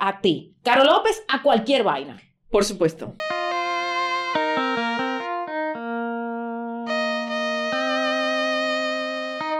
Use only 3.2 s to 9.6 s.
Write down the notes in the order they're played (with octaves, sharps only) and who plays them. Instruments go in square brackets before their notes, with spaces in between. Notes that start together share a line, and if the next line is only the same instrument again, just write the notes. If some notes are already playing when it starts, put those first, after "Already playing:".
Already playing: [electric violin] D#5
[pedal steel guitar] F4
[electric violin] C5
[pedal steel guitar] D#4 [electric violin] A#4
[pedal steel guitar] C4
A#3
C4
F4
D#4
A#3
[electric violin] D#5
D#5
[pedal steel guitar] C4
D#4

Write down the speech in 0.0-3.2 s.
a ti, Caro López, a cualquier vaina. Por supuesto.